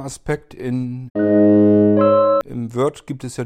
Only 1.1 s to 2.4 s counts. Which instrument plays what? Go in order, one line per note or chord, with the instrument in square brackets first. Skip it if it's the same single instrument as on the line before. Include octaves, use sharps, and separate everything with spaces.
[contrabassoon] G#2 [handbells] D#5 F#6
[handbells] C#5 C6 E6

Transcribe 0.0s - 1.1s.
Aspekt. In,